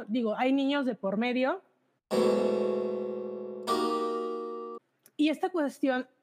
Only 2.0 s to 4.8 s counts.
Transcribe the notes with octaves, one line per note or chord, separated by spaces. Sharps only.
G#2 B2 E3 F#3 A3
A#3 D#4 F#4 G4 A#4